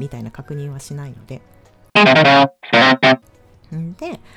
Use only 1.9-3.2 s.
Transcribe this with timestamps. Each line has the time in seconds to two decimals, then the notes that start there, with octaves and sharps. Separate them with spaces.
1.96 G#3
2.06 C3
2.15 D#3
2.25 C#3
2.74 A#2
2.81 C3
3.04 C3